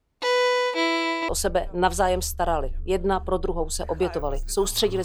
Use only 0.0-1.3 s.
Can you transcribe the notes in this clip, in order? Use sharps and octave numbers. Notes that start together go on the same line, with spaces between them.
B4
E4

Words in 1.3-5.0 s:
o sebe navzájem starali. Jedna pro druhou se obětovali. Soustředili